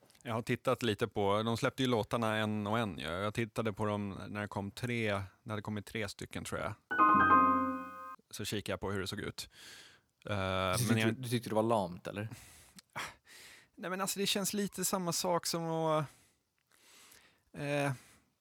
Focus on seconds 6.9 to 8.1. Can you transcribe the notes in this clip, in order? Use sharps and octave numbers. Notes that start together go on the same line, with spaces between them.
F#6
D#4 C6 D#6
C6 D#6
F#2
D#6 G6
C4 C6 D#6